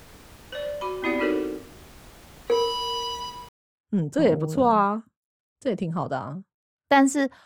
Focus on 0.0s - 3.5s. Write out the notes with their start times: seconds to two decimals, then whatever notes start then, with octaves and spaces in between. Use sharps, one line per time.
0.52 C5 D5
0.81 F#4 B5
1.02 B3 C4 E4 G4 D5 F#5
1.19 D#4 F#4 A4 A#4 C5 C#5
2.50 A#4 B5